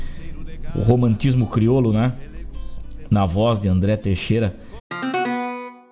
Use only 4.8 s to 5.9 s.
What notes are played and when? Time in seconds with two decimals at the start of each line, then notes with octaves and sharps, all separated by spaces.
4.91 F3
5.02 C4
5.14 F#4
5.25 B3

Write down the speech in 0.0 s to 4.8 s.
O romantismo crioulo, né? Na voz de André Teixeira,